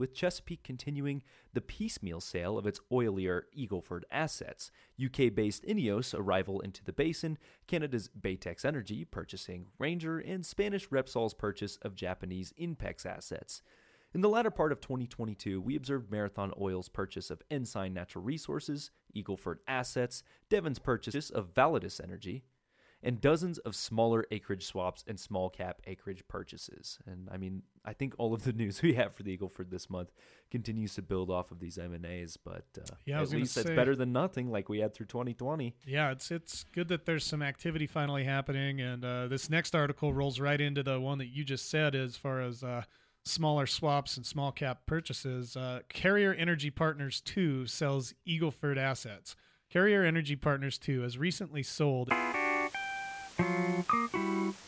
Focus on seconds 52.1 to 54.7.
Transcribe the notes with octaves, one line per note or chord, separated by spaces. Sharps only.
B3 E4 F4 G#4
D4 F#4 G4
G5
F3 F#3 F4
A#3 D6 D#6
G3 E4 F#4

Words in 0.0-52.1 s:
with Chesapeake continuing the piecemeal sale of its oilier Eagleford assets, UK-based Ineos arrival into the basin, Canada's Baytex Energy purchasing Ranger, and Spanish Repsol's purchase of Japanese Inpex assets. In the latter part of 2022, we observed Marathon Oil's purchase of Ensign Natural Resources, Eagleford Assets, Devon's purchase of Validus Energy, and dozens of smaller acreage swaps and small cap acreage purchases. And I mean, I think all of the news we have for the Eagleford this month continues to build off of these M&As, but uh, Yeah, at least that's better than nothing like we had through 2020. Yeah, it's it's good that there's some activity finally happening, and uh, this next article rolls right into the one that you just said as far as uh, smaller swaps and small cap purchases. Uh, Carrier Energy Partners Two sells Eagleford assets. Carrier Energy Partners II has recently sold